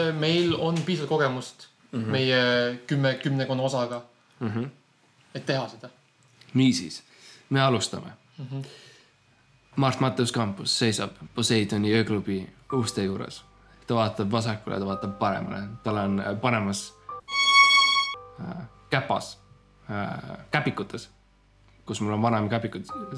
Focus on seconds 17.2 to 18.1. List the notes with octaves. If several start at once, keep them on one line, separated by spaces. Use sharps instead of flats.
C#6